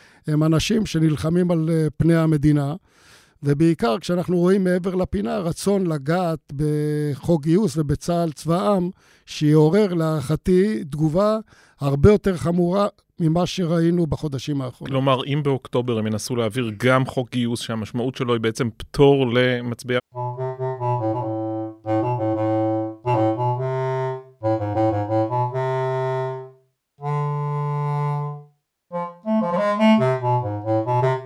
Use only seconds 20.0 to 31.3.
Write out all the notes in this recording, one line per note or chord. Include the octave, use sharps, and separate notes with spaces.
B2
C3
C3
B2
A2
B2
A2
A2
B2
A2
A2
B2
A2
B2
C3
A2
G#2
A2
G#2
A2
B2
C3
D3
F3
A3
F3
F3
G#3
A3
C3
B2
G#2
A2
B2
C3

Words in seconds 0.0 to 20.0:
הם אנשים שנלחמים על פני המדינה. ובעיקר כשאנחנו רואים מעבר לפינה רצון לגעת בחוק גיוס ובצה"ל צבא העם, שיעורר להערכתי תגובה הרבה יותר חמורה ממה שראינו בחודשים האחרונים. כלומר, אם באוקטובר הם ינסו להעביר גם חוק גיוס, שהמשמעות שלו היא בעצם פטור למצביעי